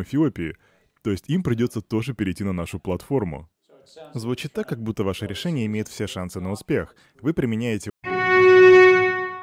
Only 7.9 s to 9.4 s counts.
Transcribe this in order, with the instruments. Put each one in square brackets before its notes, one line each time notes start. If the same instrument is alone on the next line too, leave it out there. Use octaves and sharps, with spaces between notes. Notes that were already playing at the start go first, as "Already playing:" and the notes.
[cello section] F#4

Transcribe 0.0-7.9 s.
Эфиопии. То есть им придется тоже перейти на нашу платформу. Звучит так, как будто ваше решение имеет все шансы на успех. Вы применяете